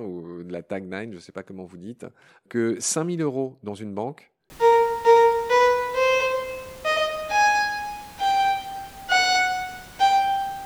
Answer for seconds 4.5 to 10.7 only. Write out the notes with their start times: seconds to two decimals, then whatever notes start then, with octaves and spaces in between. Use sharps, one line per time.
4.60 A#4
5.05 A#4
5.50 B4
5.95 C5
6.85 D#5
7.30 G#5
8.20 G5
9.10 F#5
10.00 G5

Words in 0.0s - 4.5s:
ou de la tagline, je sais pas comment vous dites, que 5000 euros dans une banque